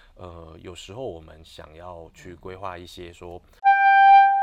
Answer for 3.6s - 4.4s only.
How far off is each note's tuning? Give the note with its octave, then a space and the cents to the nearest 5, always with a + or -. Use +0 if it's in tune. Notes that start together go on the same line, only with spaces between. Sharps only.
G5 +10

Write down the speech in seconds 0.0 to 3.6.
呃有时候我们想要去规规划一些说，